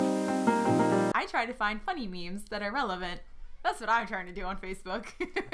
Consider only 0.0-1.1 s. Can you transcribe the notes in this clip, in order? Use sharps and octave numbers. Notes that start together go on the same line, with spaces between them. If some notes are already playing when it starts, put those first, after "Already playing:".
Already playing: G3 C4 D#4 C5 D#5
C4
A#3
A#2 F3 C4 D#4 G4
A#3
G3